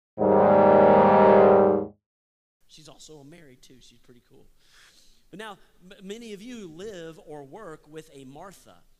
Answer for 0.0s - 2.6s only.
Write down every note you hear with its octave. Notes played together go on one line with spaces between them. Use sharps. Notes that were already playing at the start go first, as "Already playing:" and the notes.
D#2 G#2 G3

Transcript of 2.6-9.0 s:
She's also a married too. She's pretty cool. But now, m- many of you live or work with a Martha.